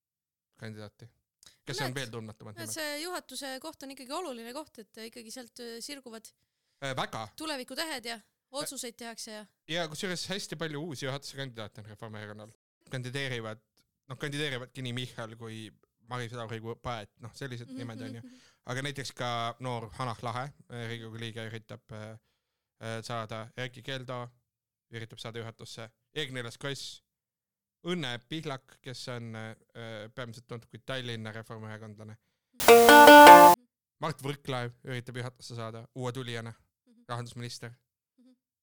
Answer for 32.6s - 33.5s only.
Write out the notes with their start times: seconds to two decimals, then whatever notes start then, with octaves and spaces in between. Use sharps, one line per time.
32.68 A#3
32.89 D4
33.07 D4
33.27 F3